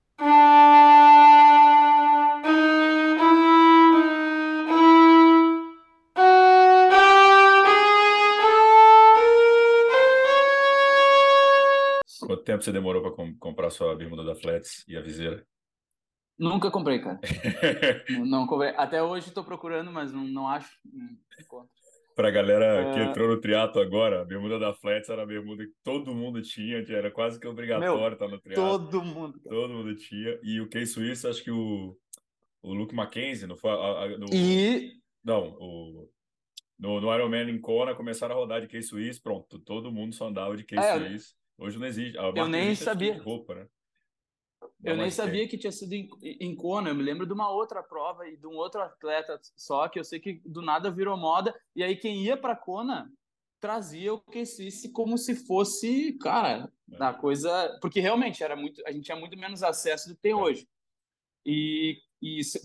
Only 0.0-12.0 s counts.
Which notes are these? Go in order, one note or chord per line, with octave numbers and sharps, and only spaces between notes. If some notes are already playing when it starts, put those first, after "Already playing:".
D4
D#4
E4
D#4
E4
F#4
G4
G#4
A4
A#4
C5
C#5